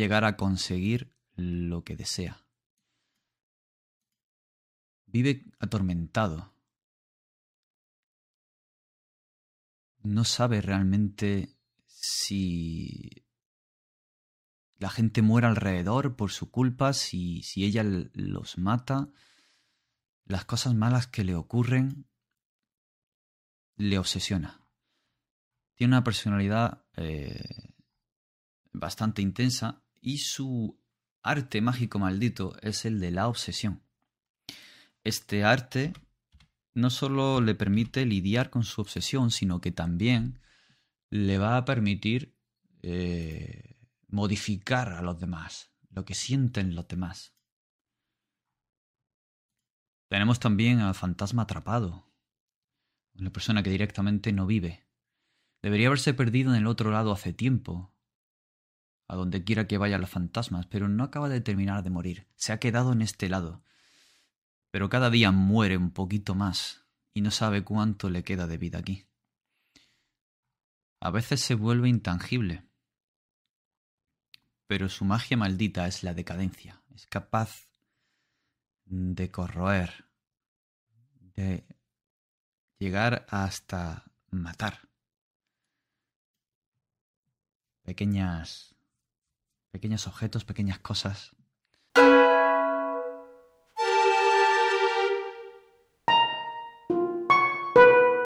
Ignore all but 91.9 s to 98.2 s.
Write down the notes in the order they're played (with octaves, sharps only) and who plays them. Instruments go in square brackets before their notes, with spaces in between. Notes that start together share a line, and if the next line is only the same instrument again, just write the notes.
[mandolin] C#4 B4 E5 G#5
[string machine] G4 A#4 [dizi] A5
[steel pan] A#5
F4
C#6
B4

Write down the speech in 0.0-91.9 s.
llegar a conseguir lo que desea. Vive atormentado. No sabe realmente si la gente muere alrededor por su culpa, si, si ella los mata, las cosas malas que le ocurren, le obsesiona. Tiene una personalidad eh, bastante intensa y su arte mágico maldito es el de la obsesión. Este arte no solo le permite lidiar con su obsesión, sino que también le va a permitir eh, modificar a los demás, lo que sienten los demás. Tenemos también al fantasma atrapado, una persona que directamente no vive. Debería haberse perdido en el otro lado hace tiempo, a donde quiera que vayan los fantasmas, pero no acaba de terminar de morir. Se ha quedado en este lado. Pero cada día muere un poquito más y no sabe cuánto le queda de vida aquí. A veces se vuelve intangible, pero su magia maldita es la decadencia. Es capaz de corroer, de llegar hasta matar. Pequeñas pequeños objetos, pequeñas cosas.